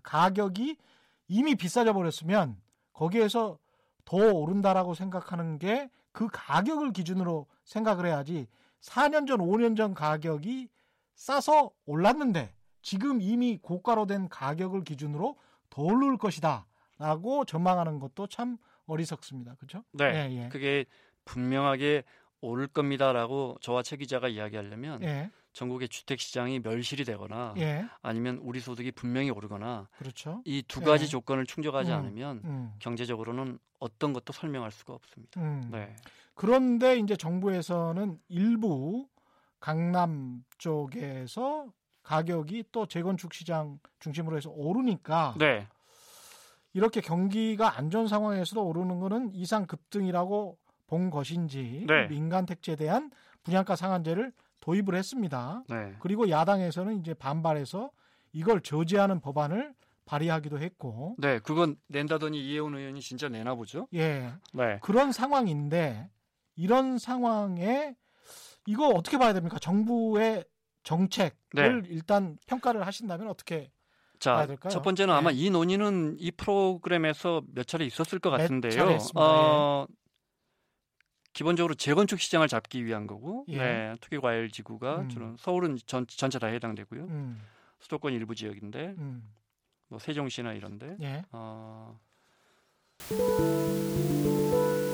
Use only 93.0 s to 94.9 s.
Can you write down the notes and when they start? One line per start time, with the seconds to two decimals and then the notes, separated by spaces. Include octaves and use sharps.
93.11 G3 A4
93.19 B4
93.28 A4
93.39 D3 E4
93.67 G3
93.96 D3 F4
94.10 D4
94.25 G3 A4
94.39 A4
94.52 D3 B4